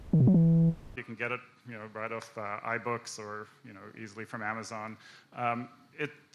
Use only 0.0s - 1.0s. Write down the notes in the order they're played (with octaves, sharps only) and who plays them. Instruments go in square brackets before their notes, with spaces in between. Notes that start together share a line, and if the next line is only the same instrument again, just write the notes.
[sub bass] D#3
B2
F#3
E3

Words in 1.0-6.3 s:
You can get it, you know, right off uh, iBooks or you know easily from Amazon. Um, it,